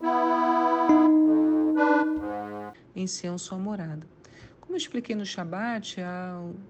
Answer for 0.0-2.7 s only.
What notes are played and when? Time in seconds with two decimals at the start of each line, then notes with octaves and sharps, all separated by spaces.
0.01 B3 E4
0.89 D#4
1.21 F2
1.76 D4 B4
2.17 G#2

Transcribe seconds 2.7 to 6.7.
em Sião, sua morada. Como eu expliquei no Shabat, há